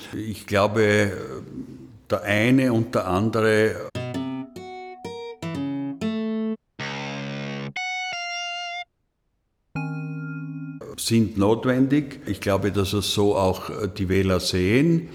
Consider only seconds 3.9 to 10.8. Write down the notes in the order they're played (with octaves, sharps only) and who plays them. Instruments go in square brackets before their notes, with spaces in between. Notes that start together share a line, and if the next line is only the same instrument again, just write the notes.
[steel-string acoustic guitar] B2
C3
F#4
A#4
E3
C#3
A3
[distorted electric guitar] C#2
F#5
F5
[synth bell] D#3 C4 C#4 F6 D#7